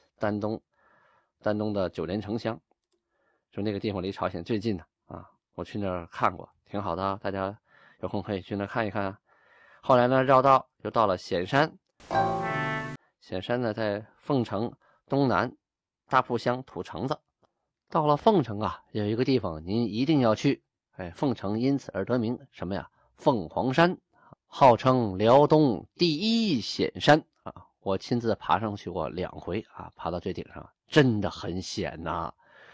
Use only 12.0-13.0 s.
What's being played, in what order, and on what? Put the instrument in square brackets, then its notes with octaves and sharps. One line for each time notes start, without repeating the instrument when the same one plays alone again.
[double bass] A1 [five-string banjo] F3 C#4 G5
[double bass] B2 D3 [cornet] A3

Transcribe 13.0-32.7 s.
显山呢在凤城东南大铺乡土城子。到了凤城啊，有一个地方您一定要去，哎，凤城因此而得名，什么呀？凤凰山，号称辽东第一险山！我亲自爬上去过两回啊，爬到最顶上真的很险呐，